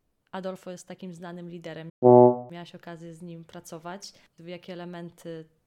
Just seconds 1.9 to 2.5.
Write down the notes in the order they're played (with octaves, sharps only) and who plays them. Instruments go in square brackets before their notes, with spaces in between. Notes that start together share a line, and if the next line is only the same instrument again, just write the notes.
[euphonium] B2